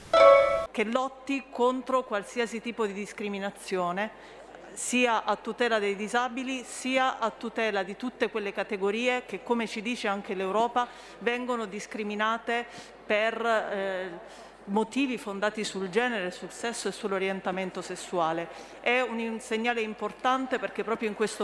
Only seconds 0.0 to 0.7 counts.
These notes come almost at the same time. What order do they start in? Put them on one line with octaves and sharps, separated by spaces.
E5 D5 C#5